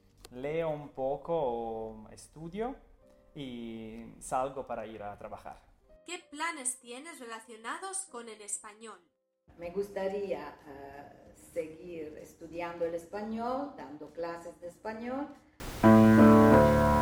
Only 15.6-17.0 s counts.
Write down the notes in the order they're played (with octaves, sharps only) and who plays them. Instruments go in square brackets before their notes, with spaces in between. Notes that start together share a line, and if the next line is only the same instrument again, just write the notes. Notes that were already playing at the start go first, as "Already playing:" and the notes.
[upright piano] A2
A3 D4
D2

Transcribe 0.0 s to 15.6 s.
leo un poco o estudio y salgo para ir a trabajar. ¿Qué planes tienes relacionados con el español? Me gustaría eh, seguir estudiando el español, dando clases de español,